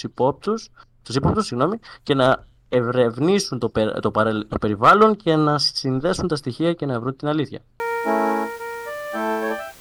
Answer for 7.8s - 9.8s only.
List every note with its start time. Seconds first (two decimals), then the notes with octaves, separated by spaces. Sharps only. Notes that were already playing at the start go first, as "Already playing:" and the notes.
Already playing: A#4
8.05 A3 C#4 E4
8.59 A#4
8.86 D5
9.13 A3 E4 A4 G5
9.42 C#5
9.50 D5
9.59 E5